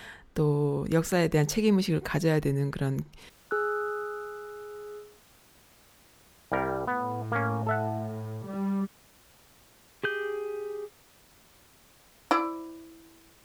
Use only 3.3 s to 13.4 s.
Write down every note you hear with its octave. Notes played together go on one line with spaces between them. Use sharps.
G#4 E6 F#6
C2 G3 A#4
A2 B3
A#3 C#4
A4 E5 F#5
G3
G4 G#4 G6
E4 C5 D5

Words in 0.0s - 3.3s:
또 역사에 대한 책임의식을 가져야 되는 그런